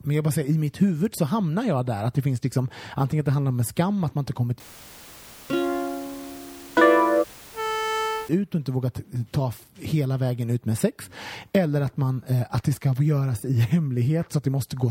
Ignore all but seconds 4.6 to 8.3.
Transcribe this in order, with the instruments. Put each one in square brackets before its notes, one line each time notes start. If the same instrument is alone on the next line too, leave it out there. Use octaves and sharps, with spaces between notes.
[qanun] C#4 F4
[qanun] A3 E4 F4 [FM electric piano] B4 D5
[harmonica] A4